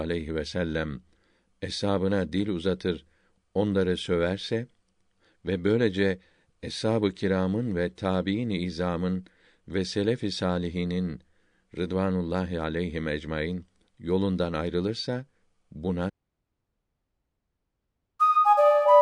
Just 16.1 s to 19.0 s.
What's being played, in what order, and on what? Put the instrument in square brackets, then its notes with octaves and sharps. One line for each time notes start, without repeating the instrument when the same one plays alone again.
[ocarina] D#6
G#5
D5
B5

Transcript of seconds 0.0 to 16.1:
aleyhi ve sellem eshabına dil uzatır, onları söverse ve böylece eshab-ı kiramın ve tabiin izamın ve selef-i salihinin rıdvanullahi aleyhim ecmaîn yolundan ayrılırsa buna